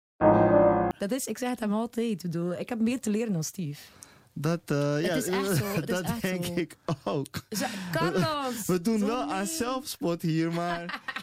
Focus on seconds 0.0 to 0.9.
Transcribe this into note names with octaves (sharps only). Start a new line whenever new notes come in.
A1 A2 F3 G#3 D#4
D4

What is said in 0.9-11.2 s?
Dat is, ik zeg het hem altijd. Ik, bedoel, ik heb meer te leren dan Steve. Dat, eh, ja, is echt zo, dat echt denk zo. ik ook. Zo, Carlos! We doen wel aan zelfspot hier, maar